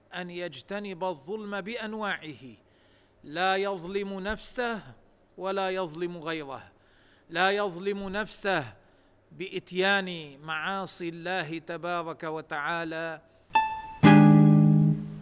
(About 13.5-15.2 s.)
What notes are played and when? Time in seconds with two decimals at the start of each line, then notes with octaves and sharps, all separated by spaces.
13.55 A5
14.03 D#3 G#3 D4 G4 G#5